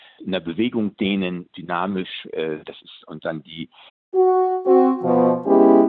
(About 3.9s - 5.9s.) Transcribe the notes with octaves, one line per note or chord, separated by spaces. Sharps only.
F#4
C4 F#4
B2 F3
G#3 B3 C#4 E4 G4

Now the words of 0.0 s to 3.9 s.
In der Bewegung dehnen, dynamisch, äh, das ist und dann die